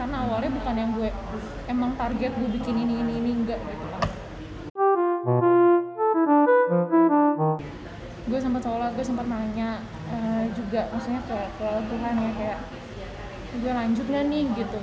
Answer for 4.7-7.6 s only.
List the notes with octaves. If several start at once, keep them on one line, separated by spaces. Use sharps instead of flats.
G4
F4
B2
F4
A4
E4
D4
B4
F3
E4
D4
D#3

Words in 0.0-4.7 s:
Karena awalnya bukan yang gue emang target gue bikin ini ini ini enggak gitu kan.